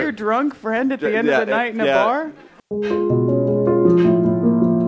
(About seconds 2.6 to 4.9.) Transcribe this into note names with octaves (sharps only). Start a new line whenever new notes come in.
G#3
F4
B2
C#4
G#3
F4
F3
A2
A2
A#3
F3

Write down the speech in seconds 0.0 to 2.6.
your drunk friend at the end Yeah, of the night in a yeah. bar.